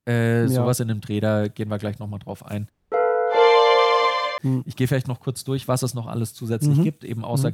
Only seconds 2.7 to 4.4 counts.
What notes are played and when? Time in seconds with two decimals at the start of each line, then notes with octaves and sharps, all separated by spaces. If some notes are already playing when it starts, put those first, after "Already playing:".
2.92 A4 B4 F5
3.32 A#4 C5 D5 F5 A5 C6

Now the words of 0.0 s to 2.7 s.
Äh, sowas in dem Dreh, da gehen wir gleich nochmal drauf ein.